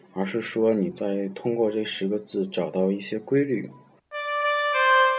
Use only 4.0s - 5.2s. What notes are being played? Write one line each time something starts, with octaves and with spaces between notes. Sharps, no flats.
D5
D5
C5